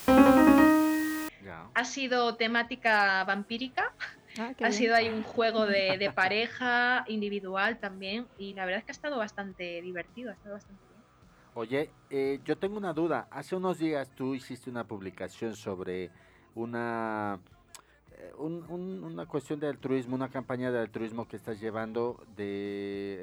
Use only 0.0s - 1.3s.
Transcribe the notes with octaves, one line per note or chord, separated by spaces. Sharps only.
C4
C#4
C4
D#4
C#4
D#4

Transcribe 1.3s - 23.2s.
Ya. Ha sido temática vampírica. Ah, ha bien. sido ahí un juego de, de pareja, individual también. Y la verdad es que ha estado bastante divertido, ha estado bastante. Oye, eh, yo tengo una duda. Hace unos días tú hiciste una publicación sobre una, eh, un- un- una cuestión de altruismo, una campaña de altruismo que estás llevando de,